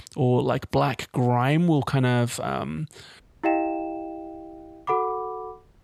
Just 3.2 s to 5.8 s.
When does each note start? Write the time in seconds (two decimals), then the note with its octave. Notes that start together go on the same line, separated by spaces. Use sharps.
3.44 E4 G4 D#5 F5 G5 E7
4.87 F#4 A4 F#5 B5 D6